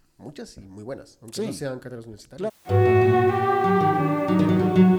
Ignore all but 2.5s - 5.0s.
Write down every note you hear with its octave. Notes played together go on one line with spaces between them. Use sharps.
G2 F#4
A2
A#2
G4
F#3
D#3
D4
F#3 D#4
D#3
F#3
G3 F#4
F#3